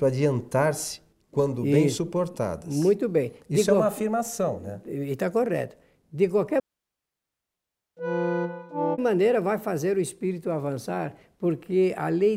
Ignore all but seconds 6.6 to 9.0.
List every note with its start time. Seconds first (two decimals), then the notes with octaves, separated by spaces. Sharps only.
7.99 F3 B4
8.72 E3 D4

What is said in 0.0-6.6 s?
adiantar-se quando bem Isso. suportadas. Muito bem. De Isso é uma afirmação, né? E está correto. De qualquer